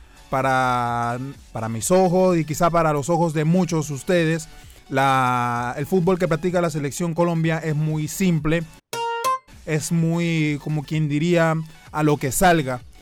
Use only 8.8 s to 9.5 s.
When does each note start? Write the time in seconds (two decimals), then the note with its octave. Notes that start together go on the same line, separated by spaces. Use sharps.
8.93 A#4
9.24 C5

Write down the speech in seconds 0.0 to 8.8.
para, para mis ojos y quizá para los ojos de muchos de ustedes, la, el fútbol que practica la selección Colombia es muy simple,